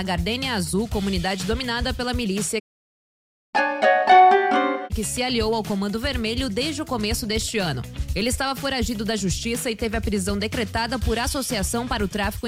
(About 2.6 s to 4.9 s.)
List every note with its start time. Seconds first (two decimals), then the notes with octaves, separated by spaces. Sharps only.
3.55 D4 C#5 G#5 A5
3.82 C#5 D#5 F#5
4.07 F#4 F#5 A5
4.31 G4
4.51 C#4 D4 C5